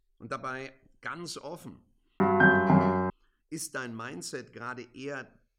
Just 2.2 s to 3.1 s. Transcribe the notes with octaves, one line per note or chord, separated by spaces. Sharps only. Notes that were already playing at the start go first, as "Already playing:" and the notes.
Already playing: G2 F#3
F#2 G6
F#2